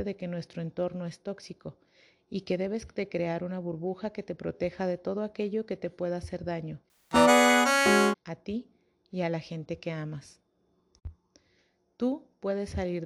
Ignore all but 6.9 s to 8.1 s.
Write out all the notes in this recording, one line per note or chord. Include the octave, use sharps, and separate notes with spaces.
E3 B3 D5 A#5
G#4 B4 F#5
C#4
G#3 F#4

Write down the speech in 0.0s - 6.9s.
de que nuestro entorno es tóxico y que debes de crear una burbuja que te proteja de todo aquello que te pueda hacer daño,